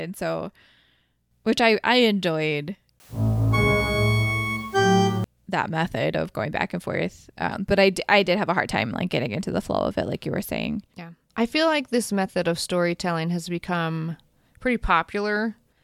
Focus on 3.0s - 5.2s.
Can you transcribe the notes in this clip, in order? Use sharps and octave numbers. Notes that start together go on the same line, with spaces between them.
A1
C2 C#3 G#3 C#6
A2
A2 F#3 G4 G6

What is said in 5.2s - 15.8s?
that method of going back and forth. Um, but I, d- I did have a hard time like getting into the flow of it, like you were saying. Yeah. I feel like this method of storytelling has become pretty popular.